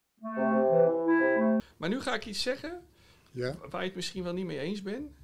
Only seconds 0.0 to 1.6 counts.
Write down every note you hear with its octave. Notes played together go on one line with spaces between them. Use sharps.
A3
C3
C3
E3
E3
E4
C3
A3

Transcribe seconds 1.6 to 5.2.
Maar nu ga ik iets zeggen ja. waar je het misschien wel niet mee eens bent.